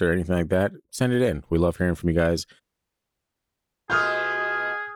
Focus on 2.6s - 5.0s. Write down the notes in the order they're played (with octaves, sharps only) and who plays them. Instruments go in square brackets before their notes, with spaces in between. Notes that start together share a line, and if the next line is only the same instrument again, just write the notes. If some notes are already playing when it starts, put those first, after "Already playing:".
[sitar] B2 A3 F4 [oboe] G#4 [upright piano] D#6 F6 G6